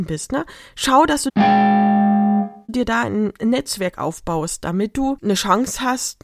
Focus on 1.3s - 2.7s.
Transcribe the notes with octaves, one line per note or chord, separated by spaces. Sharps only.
G#3 F5 G5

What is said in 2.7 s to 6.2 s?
dir da ein Netzwerk aufbaust, damit du eine Chance hast,